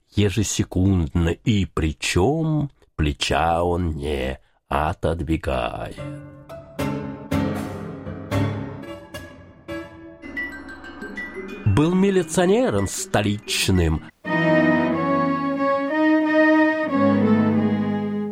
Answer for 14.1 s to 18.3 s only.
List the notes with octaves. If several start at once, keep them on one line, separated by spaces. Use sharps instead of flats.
F#2 E3 B3 D#4 D#5
C#4 C#5
C#4 C#5
D#4 D#5
D#4 D#5
G#2 D#3 G#3 B3 C#4 C#5
A3 A4
G#3 G#4